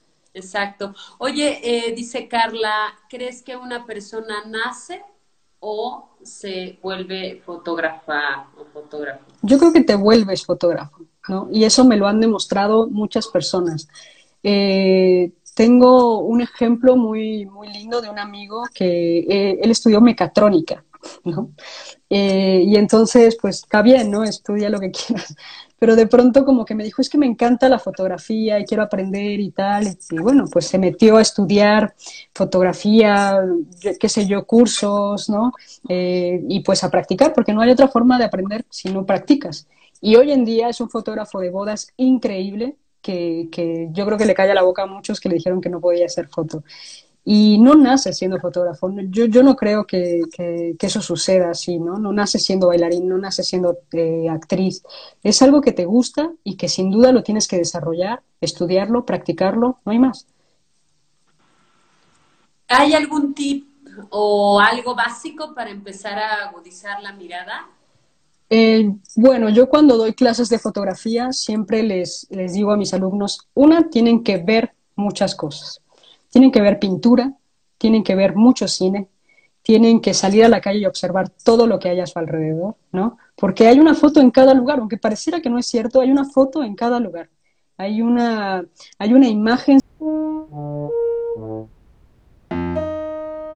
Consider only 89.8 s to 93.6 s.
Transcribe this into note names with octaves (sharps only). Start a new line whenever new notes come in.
D#4
D3
A#4
A2
F2
D#4